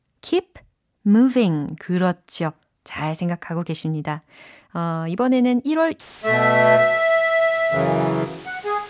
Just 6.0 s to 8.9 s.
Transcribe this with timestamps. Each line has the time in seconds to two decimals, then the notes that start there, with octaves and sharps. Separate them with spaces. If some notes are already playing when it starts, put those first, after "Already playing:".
6.24 B2 A3 E5
7.71 F#2 C#3 E3
8.46 F#5
8.65 G#4